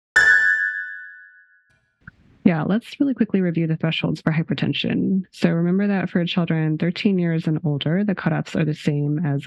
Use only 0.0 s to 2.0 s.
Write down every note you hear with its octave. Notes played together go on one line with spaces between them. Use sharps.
F#6 G#6 A6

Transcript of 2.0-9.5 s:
Yeah, let's really quickly review the thresholds for hypertension. So remember that for children 13 years and older, the cutoffs are the same as